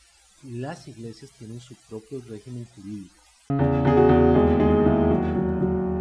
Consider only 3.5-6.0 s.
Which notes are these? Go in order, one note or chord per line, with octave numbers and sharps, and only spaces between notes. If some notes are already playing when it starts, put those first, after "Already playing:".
Already playing: C#3
E2
E2 G#4
F#4
E2
D#2 G#3 G#4
D#3 G#3 G#4
D#2 E4
F#3 F#4
F#3
F#3